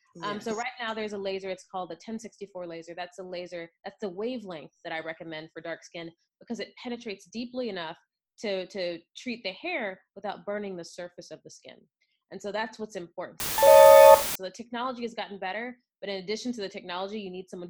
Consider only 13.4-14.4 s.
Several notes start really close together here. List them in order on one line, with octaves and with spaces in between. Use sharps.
A5 C#5 D#5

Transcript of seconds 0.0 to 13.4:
Yes. Um, so right now there's a laser. It's called the 1064 laser. That's a laser. That's the wavelength that I recommend for dark skin because it penetrates deeply enough to to treat the hair without burning the surface of the skin. And so that's what's important.